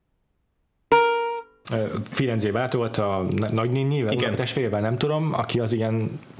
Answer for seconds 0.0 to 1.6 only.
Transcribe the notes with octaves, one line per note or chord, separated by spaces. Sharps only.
A#4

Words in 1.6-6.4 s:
Firenzébe látogat a na- nagynénivel, Igen. a testvérével, nem tudom, aki az ilyen